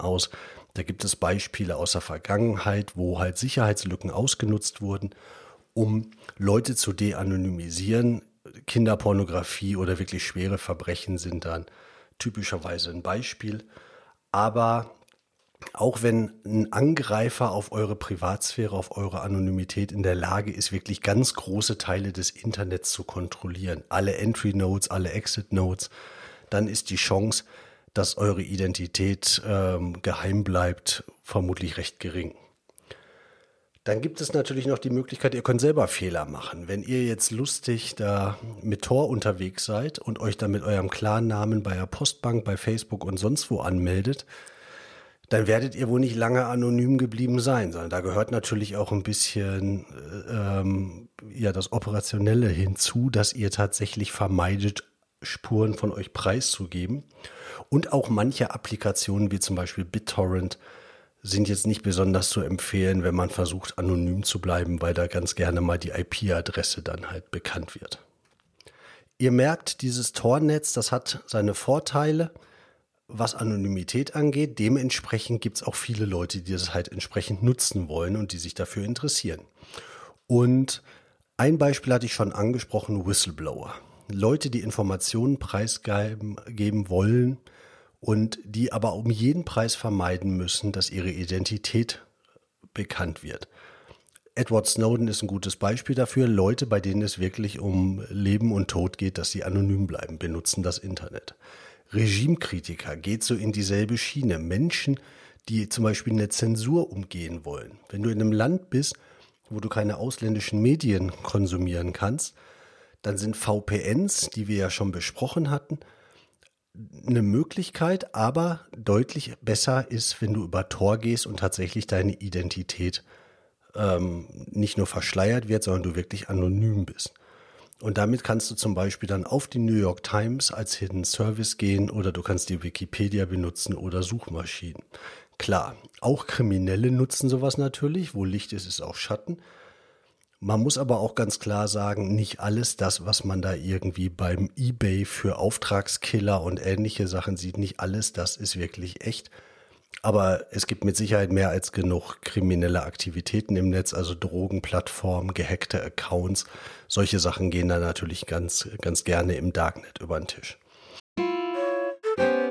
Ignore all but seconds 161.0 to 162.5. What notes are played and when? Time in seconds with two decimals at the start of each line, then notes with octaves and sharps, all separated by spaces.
161.17 E4 F4
161.55 C#5
162.04 A4
162.18 B3 C#4 G4 C5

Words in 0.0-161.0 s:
aus. Da gibt es Beispiele aus der Vergangenheit, wo halt Sicherheitslücken ausgenutzt wurden, um Leute zu de-anonymisieren. Kinderpornografie oder wirklich schwere Verbrechen sind dann typischerweise ein Beispiel. Aber auch wenn ein Angreifer auf eure Privatsphäre, auf eure Anonymität in der Lage ist, wirklich ganz große Teile des Internets zu kontrollieren, alle Entry Nodes, alle Exit Nodes, dann ist die Chance, dass eure Identität ähm, geheim bleibt, vermutlich recht gering. Dann gibt es natürlich noch die Möglichkeit, ihr könnt selber Fehler machen. Wenn ihr jetzt lustig da mit Tor unterwegs seid und euch dann mit eurem klaren Namen bei der Postbank, bei Facebook und sonst wo anmeldet, dann werdet ihr wohl nicht lange anonym geblieben sein, sondern da gehört natürlich auch ein bisschen ähm, ja das Operationelle hinzu, dass ihr tatsächlich vermeidet, Spuren von euch preiszugeben. Und auch manche Applikationen wie zum Beispiel BitTorrent sind jetzt nicht besonders zu empfehlen, wenn man versucht, anonym zu bleiben, weil da ganz gerne mal die IP-Adresse dann halt bekannt wird. Ihr merkt, dieses Tornetz, das hat seine Vorteile, was Anonymität angeht. Dementsprechend gibt es auch viele Leute, die das halt entsprechend nutzen wollen und die sich dafür interessieren. Und ein Beispiel hatte ich schon angesprochen, Whistleblower. Leute, die Informationen preisgeben wollen, und die aber um jeden Preis vermeiden müssen, dass ihre Identität bekannt wird. Edward Snowden ist ein gutes Beispiel dafür. Leute, bei denen es wirklich um Leben und Tod geht, dass sie anonym bleiben, benutzen das Internet. Regimekritiker geht so in dieselbe Schiene. Menschen, die zum Beispiel eine Zensur umgehen wollen. Wenn du in einem Land bist, wo du keine ausländischen Medien konsumieren kannst, dann sind VPNs, die wir ja schon besprochen hatten, eine Möglichkeit, aber deutlich besser ist, wenn du über Tor gehst und tatsächlich deine Identität ähm, nicht nur verschleiert wird, sondern du wirklich anonym bist. Und damit kannst du zum Beispiel dann auf die New York Times als Hidden Service gehen oder du kannst die Wikipedia benutzen oder Suchmaschinen. Klar, auch Kriminelle nutzen sowas natürlich. Wo Licht ist, ist auch Schatten. Man muss aber auch ganz klar sagen, nicht alles das, was man da irgendwie beim eBay für Auftragskiller und ähnliche Sachen sieht, nicht alles das ist wirklich echt. Aber es gibt mit Sicherheit mehr als genug kriminelle Aktivitäten im Netz, also Drogenplattformen, gehackte Accounts. Solche Sachen gehen da natürlich ganz, ganz gerne im Darknet über den Tisch.